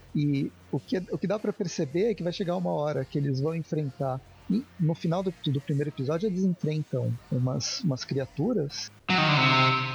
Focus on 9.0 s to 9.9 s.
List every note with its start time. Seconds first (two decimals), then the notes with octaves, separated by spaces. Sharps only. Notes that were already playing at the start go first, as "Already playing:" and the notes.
9.10 F#3
9.18 D#3
9.29 D3
9.37 C3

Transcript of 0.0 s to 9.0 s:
E o que, o que dá pra perceber é que vai chegar uma hora que eles vão enfrentar. E no final do, do primeiro episódio, eles enfrentam umas, umas criaturas.